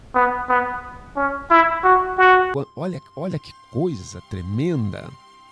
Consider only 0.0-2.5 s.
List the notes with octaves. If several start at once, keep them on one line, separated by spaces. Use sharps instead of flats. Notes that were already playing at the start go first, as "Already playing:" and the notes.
B3
B3
C#4
E4
F#4
F#4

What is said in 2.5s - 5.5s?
olha, olha que coisa tremenda.